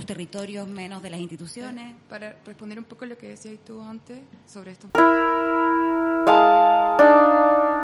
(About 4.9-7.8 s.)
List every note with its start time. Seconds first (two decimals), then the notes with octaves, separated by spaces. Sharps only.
4.95 E4 A#4
6.27 G#3 F5 A5 A#5
6.99 D4 D#4